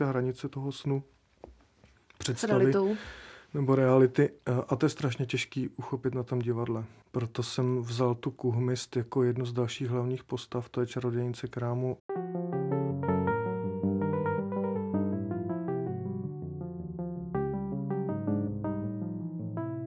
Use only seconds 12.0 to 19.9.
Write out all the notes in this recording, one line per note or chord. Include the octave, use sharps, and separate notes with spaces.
G4
F3 F#4
F3
C#3 G4
C#3 A4
F#2
A#4
F#2 A4
A2 A#4
F#3
G2
G2
D#3 A#4
B4
G#2
A#4
G3
G3 B4
A#4
G2 A4
G2 D#4
A2 E4
F3 F4
F3 E4
C3 G4
G#2 F#4
G3
D3
F2
F3
D#2
F3
C#2
C#2 G4
G3
C#3
F#3 G4
G#2 D#4
G#2 D4
C2
G3 D#4
A2
F3
E3
A2
C3 E4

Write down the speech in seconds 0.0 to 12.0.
ta hranice toho snu představy nebo reality a to je strašně těžký uchopit na tom divadle. Proto jsem vzal tu kuhmist jako jednu z dalších hlavních postav, to je čarodějnice krámu,